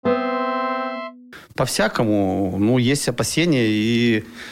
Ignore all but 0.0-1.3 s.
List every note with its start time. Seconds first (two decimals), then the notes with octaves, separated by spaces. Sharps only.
0.05 B3 C4 E5 C6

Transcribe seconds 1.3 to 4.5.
по-всякому, ну, есть опасения, и